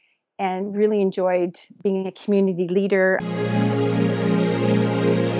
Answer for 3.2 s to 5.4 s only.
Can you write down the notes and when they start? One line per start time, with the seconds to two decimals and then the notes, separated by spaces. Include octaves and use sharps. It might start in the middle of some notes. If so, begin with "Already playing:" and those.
Already playing: A#2 F3 G#3 C#4 G#4
3.64 A#4
4.19 G#4 C5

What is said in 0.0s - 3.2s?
and really enjoyed being a community leader.